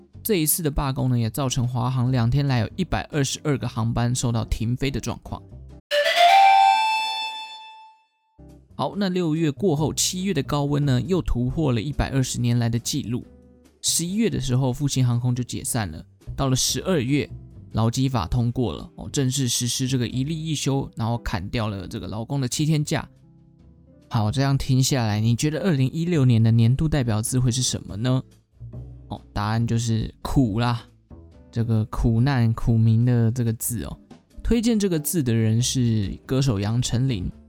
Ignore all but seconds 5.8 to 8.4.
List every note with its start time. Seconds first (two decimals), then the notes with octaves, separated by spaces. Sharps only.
5.91 D5
6.04 E5
6.16 F5
6.28 G5 A5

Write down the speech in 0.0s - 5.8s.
这一次的罢工呢，也造成华航两天来有一百二十二个航班受到停飞的状况。